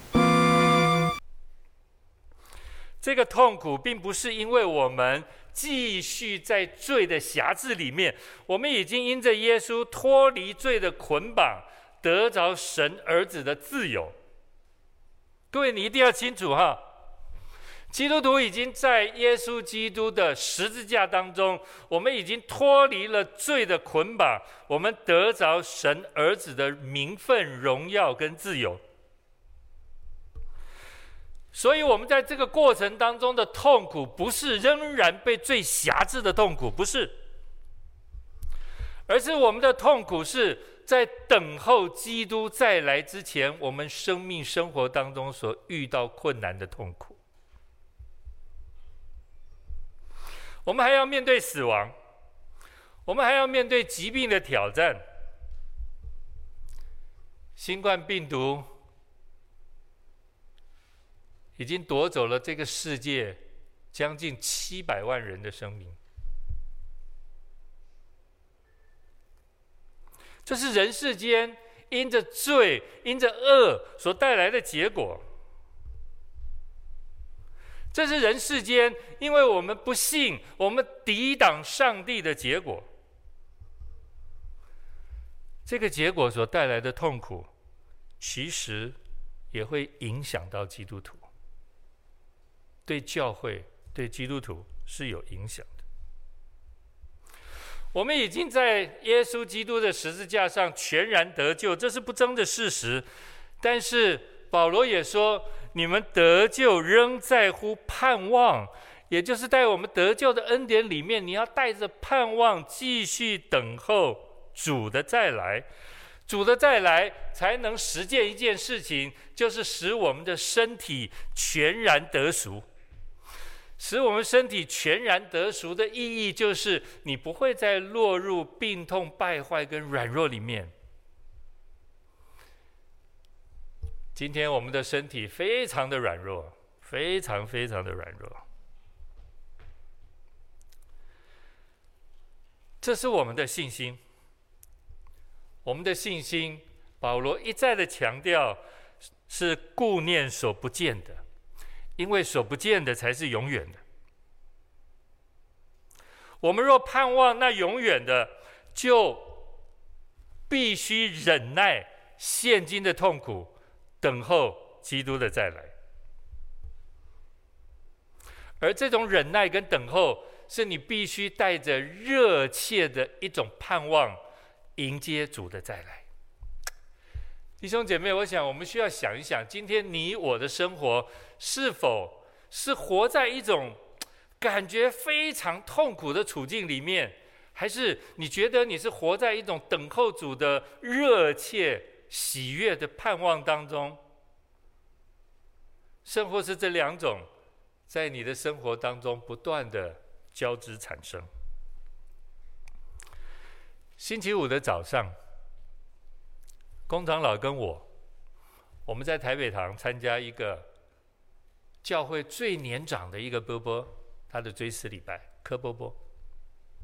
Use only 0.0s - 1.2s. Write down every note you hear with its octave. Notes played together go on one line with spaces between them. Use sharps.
E3 A#3 C4 F4 B4 F5 D6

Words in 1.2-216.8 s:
这个痛苦并不是因为我们继续在罪的辖制里面，我们已经因着耶稣脱离罪的捆绑，得着神儿子的自由。各位，你一定要清楚哈，基督徒已经在耶稣基督的十字架当中，我们已经脱离了罪的捆绑，我们得着神儿子的名分、荣耀跟自由。所以，我们在这个过程当中的痛苦，不是仍然被最辖制的痛苦，不是，而是我们的痛苦是在等候基督再来之前，我们生命生活当中所遇到困难的痛苦。我们还要面对死亡，我们还要面对疾病的挑战，新冠病毒。已经夺走了这个世界将近七百万人的生命，这是人世间因着罪、因着恶所带来的结果。这是人世间因为我们不信、我们抵挡上帝的结果。这个结果所带来的痛苦，其实也会影响到基督徒。对教会、对基督徒是有影响的。我们已经在耶稣基督的十字架上全然得救，这是不争的事实。但是保罗也说：“你们得救仍在乎盼望，也就是在我们得救的恩典里面，你要带着盼望继续等候主的再来。主的再来才能实践一件事情，就是使我们的身体全然得赎。”使我们身体全然得赎的意义，就是你不会再落入病痛、败坏跟软弱里面。今天我们的身体非常的软弱，非常非常的软弱。这是我们的信心，我们的信心保罗一再的强调，是顾念所不见的，因为所不见的才是永远的。我们若盼望那永远的，就必须忍耐现今的痛苦，等候基督的再来。而这种忍耐跟等候，是你必须带着热切的一种盼望，迎接主的再来。弟兄姐妹，我想我们需要想一想，今天你我的生活是否是活在一种感觉非常痛苦的处境里面，还是你觉得你是活在一种等候主的热切喜悦的盼望当中？甚或是这两种，在你的生活当中不断的交织产生？星期五的早上。工长老跟我，我们在台北堂参加一个教会最年长的一个波波，他的追思礼拜，柯波波。